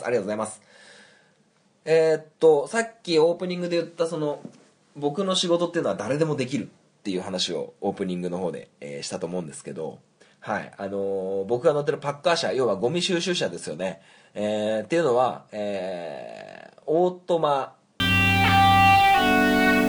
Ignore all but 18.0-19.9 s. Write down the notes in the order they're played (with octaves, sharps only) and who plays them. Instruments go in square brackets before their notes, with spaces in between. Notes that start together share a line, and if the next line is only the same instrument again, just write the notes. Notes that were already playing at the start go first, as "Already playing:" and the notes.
Already playing: [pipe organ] G2 F#3 C4 [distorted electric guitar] G4
[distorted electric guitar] A4
G4
[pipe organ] G3 B3 D4 A4 E5 [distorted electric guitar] F#4